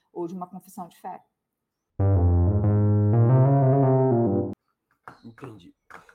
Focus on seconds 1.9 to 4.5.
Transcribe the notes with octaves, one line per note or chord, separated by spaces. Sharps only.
G2
F2
G#2
G#2
A#2
C3
C#3
C3
C#3
C3
A#2
G2